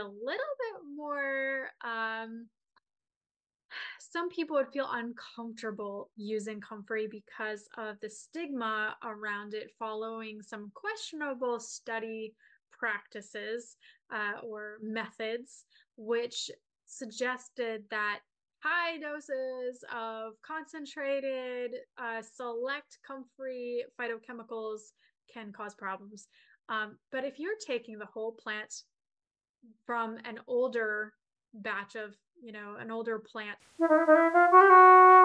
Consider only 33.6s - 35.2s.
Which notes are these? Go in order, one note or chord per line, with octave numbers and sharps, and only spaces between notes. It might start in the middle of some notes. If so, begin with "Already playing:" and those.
E4
D#4
E4
D#4
E4
F4
F#4
G4
F#4